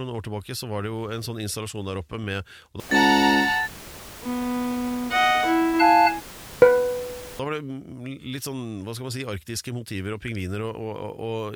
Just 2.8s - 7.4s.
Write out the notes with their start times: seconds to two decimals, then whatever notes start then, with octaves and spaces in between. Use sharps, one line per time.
2.91 C#2 F#5 A5 A#5 A6
4.24 B3
5.11 D#5 F#5
5.45 E4
5.80 F5 G#5 A5 F#6
6.62 B4